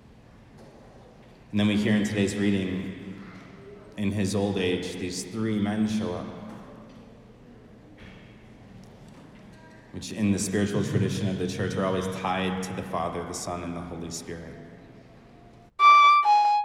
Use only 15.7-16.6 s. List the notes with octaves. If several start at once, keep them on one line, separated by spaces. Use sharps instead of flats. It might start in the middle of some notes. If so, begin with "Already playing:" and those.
D6
G#5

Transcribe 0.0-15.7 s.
And then we hear in today's reading, in his old age, these three men show up. Which in the spiritual tradition of the church are always tied to the Father, the Son, and the Holy Spirit.